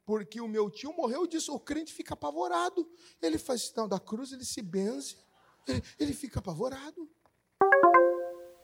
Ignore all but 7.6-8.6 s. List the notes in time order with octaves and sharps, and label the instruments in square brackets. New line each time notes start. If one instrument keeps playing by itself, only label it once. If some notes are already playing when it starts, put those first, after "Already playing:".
[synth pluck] G4
C#5
F4
C5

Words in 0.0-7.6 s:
Porque o meu tio morreu disso. O crente fica apavorado. Ele faz sinal da cruz, ele se benze. Ele, ele fica apavorado.